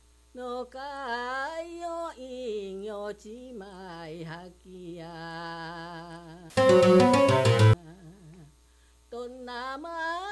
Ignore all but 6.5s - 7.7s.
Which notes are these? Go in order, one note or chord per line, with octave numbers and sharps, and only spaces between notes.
C4
F#3
F#3
B3
C#4
C3
A#2
A2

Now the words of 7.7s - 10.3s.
どんなま